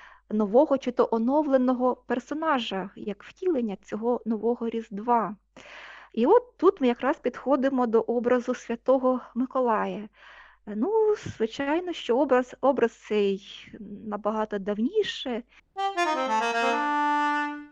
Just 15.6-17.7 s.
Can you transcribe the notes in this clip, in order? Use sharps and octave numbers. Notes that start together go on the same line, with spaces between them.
G4
F4
D#4
C4
A3
A#3
A#3
C4
D4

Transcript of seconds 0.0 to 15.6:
нового чи то оновленого персонажа, як втілення цього нового Різдва. І от тут ми якраз підходимо до образу Святого Миколая. Ну, звичайно, що образ образ цей набагато давніше,